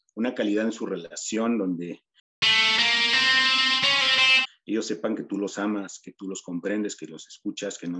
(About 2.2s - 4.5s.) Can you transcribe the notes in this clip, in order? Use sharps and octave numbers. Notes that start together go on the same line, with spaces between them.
A3
A#3
C4
C#4
C4
C4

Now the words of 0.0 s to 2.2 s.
una calidad en su relación donde